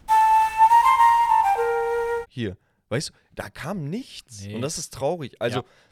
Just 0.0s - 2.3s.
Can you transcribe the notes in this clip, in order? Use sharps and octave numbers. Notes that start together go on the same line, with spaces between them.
A5
A#5
C6
A#5
A5
G5
A#4